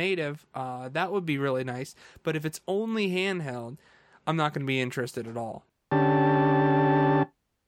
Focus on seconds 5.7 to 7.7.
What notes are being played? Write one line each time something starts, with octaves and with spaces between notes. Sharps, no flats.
D3 C#4 G4 A5